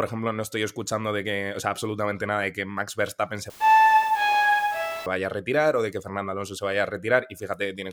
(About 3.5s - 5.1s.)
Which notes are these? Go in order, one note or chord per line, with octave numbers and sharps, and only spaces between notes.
A5
G#5
E5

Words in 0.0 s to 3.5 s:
ejemplo, no estoy escuchando de que, o sea, absolutamente nada de que Max Verstappen se